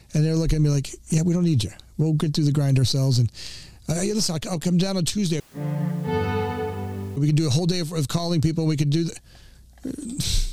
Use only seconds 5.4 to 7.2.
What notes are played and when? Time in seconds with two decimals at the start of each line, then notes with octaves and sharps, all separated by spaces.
5.54 D3 F3
6.03 E2 G2 B3 A4 F#5
6.57 G2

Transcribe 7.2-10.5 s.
We can do a whole day of, of calling people. We could do that.